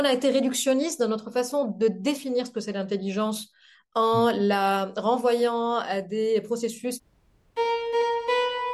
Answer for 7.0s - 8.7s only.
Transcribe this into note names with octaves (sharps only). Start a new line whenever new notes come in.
A#4
A#4
B4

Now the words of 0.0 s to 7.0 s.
a été réductionniste dans notre façon de définir ce que c'est l'intelligence en la renvoyant à des processus